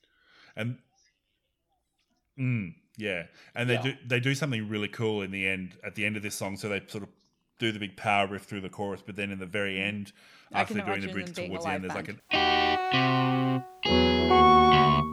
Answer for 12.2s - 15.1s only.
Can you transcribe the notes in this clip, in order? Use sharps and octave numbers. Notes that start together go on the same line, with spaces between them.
D#4 F#4 G4
C3
E2 E3 F#3 G#4
D#2 F#4 C#6
D2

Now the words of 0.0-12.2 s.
And mm, yeah, and they Yeah. do they do something really cool in the end at the end of this song. So they sort of do the big power riff through the chorus, but then in the very end, I after they're doing the bridge them being a towards the end, there's like an